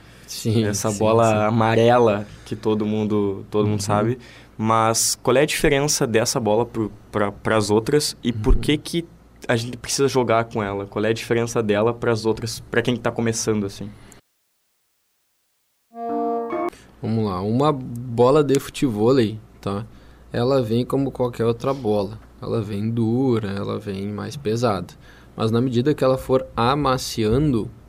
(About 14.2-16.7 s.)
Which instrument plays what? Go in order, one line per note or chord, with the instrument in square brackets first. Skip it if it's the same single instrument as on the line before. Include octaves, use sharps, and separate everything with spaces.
[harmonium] A#3
[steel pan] D4
[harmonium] D#4 [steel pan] F4 C#6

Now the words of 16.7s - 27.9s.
Vamos lá, uma bola de futebol, tá? Ela vem como qualquer outra bola. Ela vem dura, ela vem mais pesada. Mas na medida que ela for amaciando,